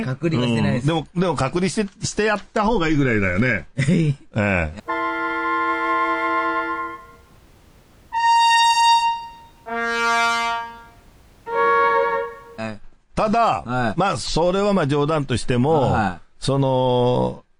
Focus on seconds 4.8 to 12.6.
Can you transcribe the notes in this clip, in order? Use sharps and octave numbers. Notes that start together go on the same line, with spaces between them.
E4 A#4 E5 A5 C6
A#5
A#3
A#4 C#5